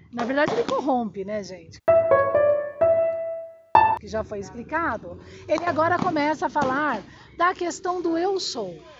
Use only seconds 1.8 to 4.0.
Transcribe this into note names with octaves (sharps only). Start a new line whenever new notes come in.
E5
C#5
D5
E5
A5